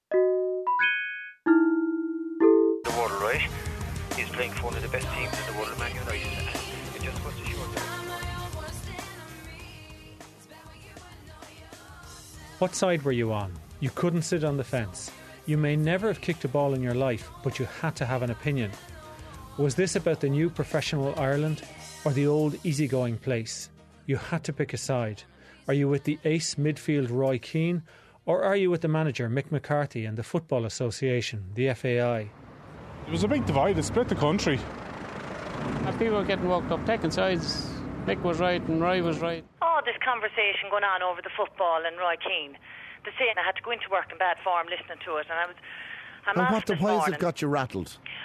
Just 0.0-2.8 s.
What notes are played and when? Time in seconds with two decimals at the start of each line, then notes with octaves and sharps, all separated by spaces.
0.11 F#4 D#5
0.67 B5
0.79 F#6 G#6 C#7 D#7 G7
1.46 D#4 E4 F6
2.40 E4 G4 A4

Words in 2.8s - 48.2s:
the world, right? He's playing for one of the best teams in the world, Man United. And it just goes What side were you on? You couldn't sit on the fence. You may never have kicked a ball in your life, but you had to have an opinion. Was this about the new professional Ireland or the old easygoing place? You had to pick a side. Are you with the ace midfield Roy Keane or are you with the manager Mick McCarthy and the Football Association, the FAI? It was a big divide, it split the country. And people were getting walked up, taking sides. Mick was right and Roy was right. All this conversation going on over the football and Roy Keane. The saying I had to go into work in bad form listening to it, and I was. I'm and what the, this why has it got you rattled?